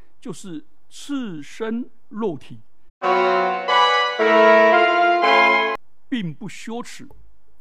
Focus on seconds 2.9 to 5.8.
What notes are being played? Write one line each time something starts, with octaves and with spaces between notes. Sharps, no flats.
F#3 B3 C4 F4 F#4 C#5
B4 D5 F#5 G#5 B5
A3 E4 A#4
F4 F5
A3 C#4 G#5 B5 C6